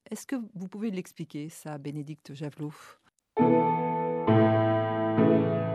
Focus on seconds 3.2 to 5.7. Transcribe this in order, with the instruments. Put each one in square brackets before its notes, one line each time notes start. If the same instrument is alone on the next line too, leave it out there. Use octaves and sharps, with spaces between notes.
[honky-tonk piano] E3 B3 A4
A2 A3 E4
C#3 E3 A3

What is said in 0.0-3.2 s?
Est-ce que vous pouvez l'expliquer, ça, Bénédicte Javelot?